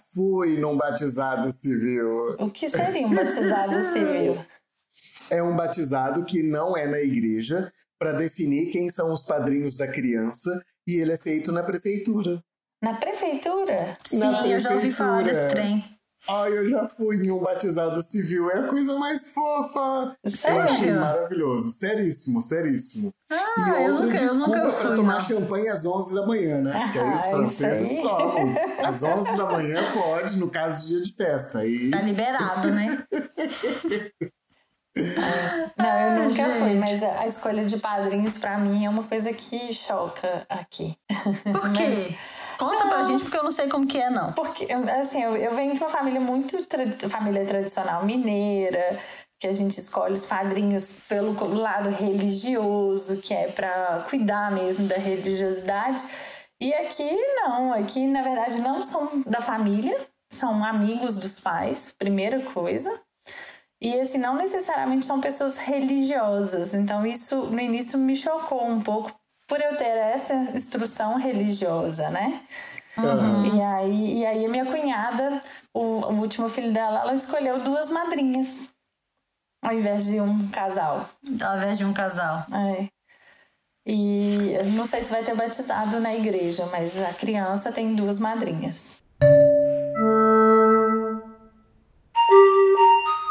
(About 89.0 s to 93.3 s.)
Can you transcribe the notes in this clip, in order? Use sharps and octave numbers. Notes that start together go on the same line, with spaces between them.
C#3 D5
A3 E5
A#5
G4
A#5
D#6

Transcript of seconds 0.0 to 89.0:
fui num batizado civil. O que seria um batizado civil? É um batizado que não é na igreja para definir quem são os padrinhos da criança e ele é feito na prefeitura. Na prefeitura? Sim, na prefeitura. eu já ouvi falar desse trem. Ai, eu já fui em um batizado civil. É a coisa mais fofa. Sério? Eu achei maravilhoso. Seríssimo, seríssimo. Ah, e outra eu nunca, eu nunca fui, pra tomar não. champanhe às 11 da manhã, né? Que é isso, franceses tomam. Às 11 da manhã pode, no caso de dia de festa. E... Tá liberado, né? não, eu nunca ah, fui, mas a, escolha de padrinhos para mim é uma coisa que choca aqui. Por quê? Mas, Conta não, pra gente, porque eu não sei como que é, não. Porque, assim, eu, eu venho de uma família muito família tradicional mineira, que a gente escolhe os padrinhos pelo lado religioso, que é para cuidar mesmo da religiosidade. E aqui não, aqui na verdade não são da família, são amigos dos pais, primeira coisa. E assim, não necessariamente são pessoas religiosas. Então isso no início me chocou um pouco por eu ter essa instrução religiosa, né? Uhum. E, aí, e aí a minha cunhada, o, o último filho dela, ela escolheu duas madrinhas ao invés de um casal. Ao invés de um casal. É. E não sei se vai ter batizado na igreja, mas a criança tem duas madrinhas.